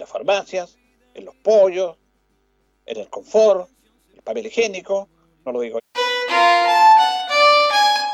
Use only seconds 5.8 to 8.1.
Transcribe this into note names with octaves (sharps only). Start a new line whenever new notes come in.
B4
F4 A#4
A5
F#5
D5
G#5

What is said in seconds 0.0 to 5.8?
las farmacias, en los pollos, en el confort, el papel higiénico, no lo digo